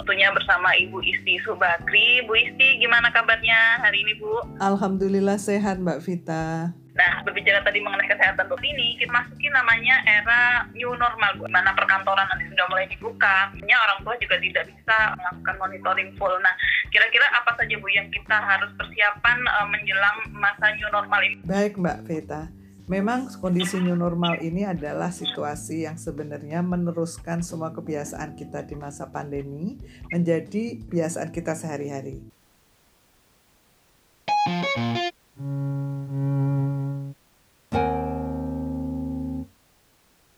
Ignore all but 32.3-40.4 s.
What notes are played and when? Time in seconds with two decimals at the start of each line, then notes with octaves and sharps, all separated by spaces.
34.29 G#5
34.47 F3
34.63 C#5
34.76 A#2
34.95 F4
35.40 C#3
36.10 C#3
37.72 D#2 C4 A#4 F#5 G#5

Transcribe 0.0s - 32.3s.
Tentunya bersama Ibu Isti Subakri Bu Isti gimana kabarnya hari ini Bu? Alhamdulillah sehat Mbak Vita Nah, berbicara tadi mengenai kesehatan dok ini, kita masuki namanya era new normal, Bu. Mana perkantoran nanti sudah mulai dibuka, hanya orang tua juga tidak bisa melakukan monitoring full. Nah, kira-kira apa saja Bu yang kita harus persiapan uh, menjelang masa new normal ini? Baik Mbak Vita. Memang kondisi new normal ini adalah situasi yang sebenarnya meneruskan semua kebiasaan kita di masa pandemi menjadi kebiasaan kita sehari-hari.